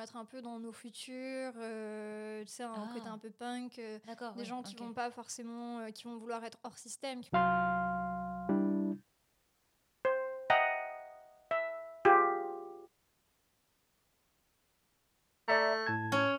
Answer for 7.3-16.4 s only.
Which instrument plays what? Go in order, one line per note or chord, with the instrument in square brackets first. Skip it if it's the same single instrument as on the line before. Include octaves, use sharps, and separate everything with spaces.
[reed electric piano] C2 F#3 F5 C6 F6
G3 D4 E4
[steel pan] C5
D#5 E5 F#5 G5 A#5
E5
F4 G4 G#4
[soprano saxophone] A3 [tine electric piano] D5 E5 A#5
[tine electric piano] A2 A5 G#6
[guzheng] C#4 [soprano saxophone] C#5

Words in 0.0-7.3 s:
être un peu dans nos futurs, euh, tu sais, un Ah. côté un peu punk, euh, D'accord. des ouais, gens qui vont pas forcément, euh, qui vont vouloir être hors système, qui